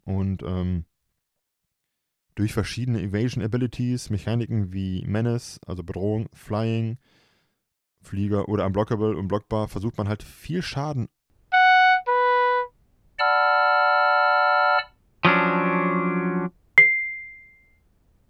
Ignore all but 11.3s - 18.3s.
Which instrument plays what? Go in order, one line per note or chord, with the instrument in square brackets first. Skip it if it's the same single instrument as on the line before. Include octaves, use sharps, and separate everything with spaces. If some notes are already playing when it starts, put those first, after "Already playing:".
[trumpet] F#5
B4
[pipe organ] D5 F#5 A5 B5 E6 F6
[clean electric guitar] F3 F#3 C#4 D4
[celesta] C7